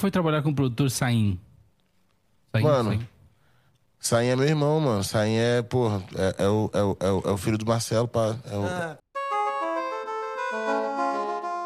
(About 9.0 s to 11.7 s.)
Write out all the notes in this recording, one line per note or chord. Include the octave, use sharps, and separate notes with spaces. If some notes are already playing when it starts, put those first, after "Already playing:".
C#5
G#4
C#5
E4
C5
A4
A4
C5
B4
A3
C#4
C#4
F4
G#3
F4
F4